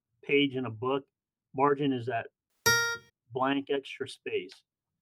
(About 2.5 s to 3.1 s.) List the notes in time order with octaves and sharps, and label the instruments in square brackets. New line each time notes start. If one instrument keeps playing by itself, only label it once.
[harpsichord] A#4